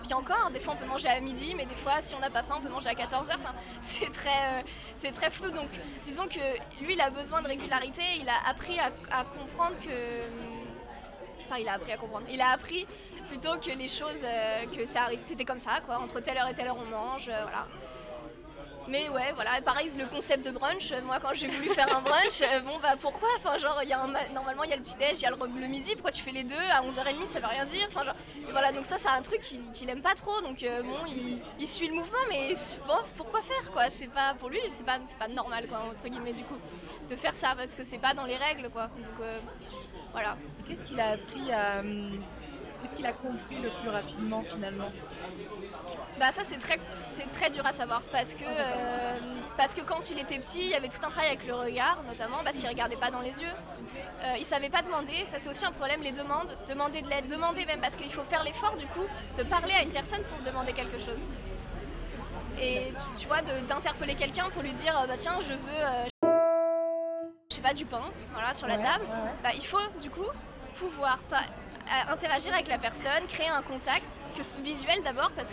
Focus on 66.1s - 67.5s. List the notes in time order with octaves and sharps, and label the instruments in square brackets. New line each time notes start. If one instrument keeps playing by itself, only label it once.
[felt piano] E4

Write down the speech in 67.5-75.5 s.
sais pas du pain voilà sur la Ouais, table, ouais, ouais. bah, il faut du coup pouvoir pas, euh, interagir avec la personne, créer un contact, que ce- visuel d'abord parce